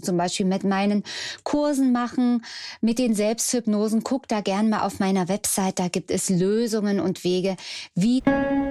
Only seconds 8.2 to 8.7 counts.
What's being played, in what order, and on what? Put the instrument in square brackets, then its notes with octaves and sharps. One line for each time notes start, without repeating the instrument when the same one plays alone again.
[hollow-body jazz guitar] C#4